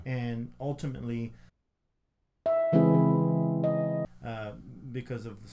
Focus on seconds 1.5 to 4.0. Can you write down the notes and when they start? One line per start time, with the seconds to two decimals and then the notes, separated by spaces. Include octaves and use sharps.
2.46 E5
2.72 C#3 E3 G#3 C4 E4 G#4
2.95 E3
3.64 D#5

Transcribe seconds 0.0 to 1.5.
and ultimately